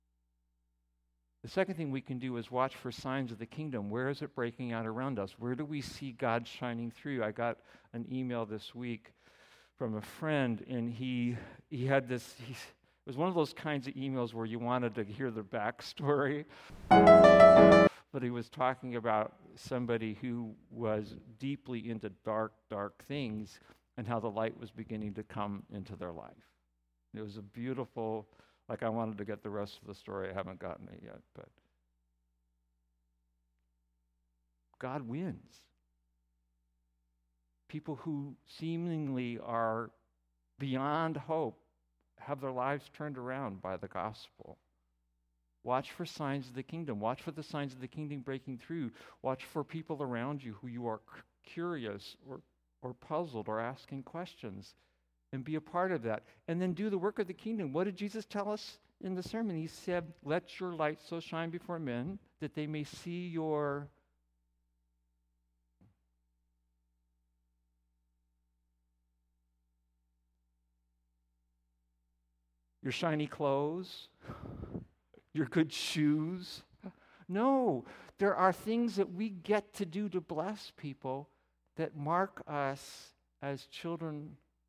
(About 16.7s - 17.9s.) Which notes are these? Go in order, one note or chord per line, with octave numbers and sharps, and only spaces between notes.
F#2 E3 G#3 F#5
E5
D5
E5
F#2 E3 G#3 D5
D5